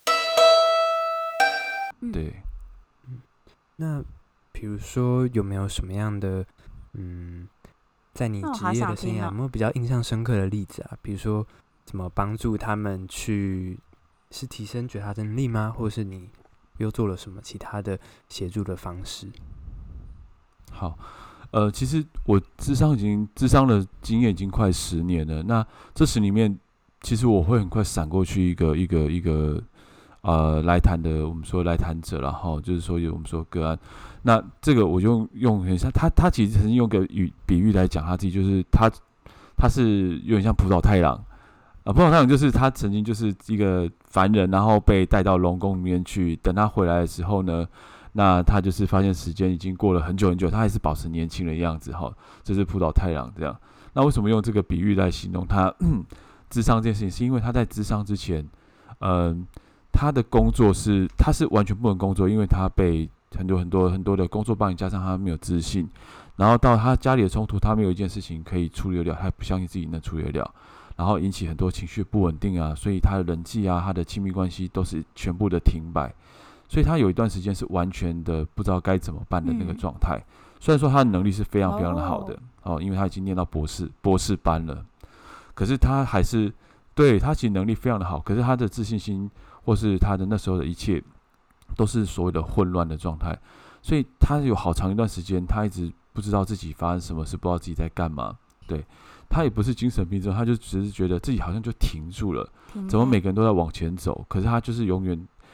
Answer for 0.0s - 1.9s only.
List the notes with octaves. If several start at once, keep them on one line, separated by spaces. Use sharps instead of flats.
E5
E5
G5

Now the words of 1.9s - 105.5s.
嗯，对，那比如说有没有什么样的嗯，在你职业的生涯哦有没有比较印象深刻的例子啊？比如说怎么帮助他们去是提升觉察能力吗？或者是你又做了什么其他的协助的方式？好，呃，其实我智商已经智商的经验已经快十年了。那这十里面，其实我会很快闪过去一个一个一个呃来谈的，我们说来谈者，然后就是说有我们说个案。那这个我用用很像他他其实曾经用个语比喻来讲他自己，就是他他是有点像浦岛太郎啊，浦岛太郎就是他曾经就是一个凡人，然后被带到龙宫里面去，等他回来的时候呢。那他就是发现时间已经过了很久很久，他还是保持年轻的样子哈。这是浦岛太郎这样。那为什么用这个比喻来形容他智商这件事情？是因为他在智商之前，嗯、他的工作是他是完全不能工作，因为他被很多很多很多的工作帮你，加上他没有自信，然后到他家里的冲突，他没有一件事情可以处理得了，他不相信自己能处理得了，然后引起很多情绪不稳定啊，所以他的人际啊，他的亲密关系都是全部的停摆。所以他有一段时间是完全的不知道该怎么办的那个状态。虽然说他的能力是非常非常的好的哦，因为他已经念到博士博士班了，可是他还是对他其实能力非常的好，可是他的自信心或是他的那时候的一切都是所谓的混乱的状态。所以他有好长一段时间，他一直不知道自己发生什么事，不知道自己在干嘛。对他也不是精神病症，他就只是觉得自己好像就停住了，怎么每个人都在往前走，可是他就是永远。